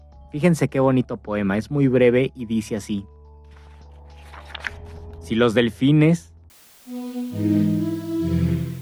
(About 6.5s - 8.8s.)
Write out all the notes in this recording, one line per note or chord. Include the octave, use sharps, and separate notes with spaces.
B3
G#2 E3 D#4
E4
F2 C3 E3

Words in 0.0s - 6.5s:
Fíjense qué bonito poema, es muy breve y dice así. Si los delfines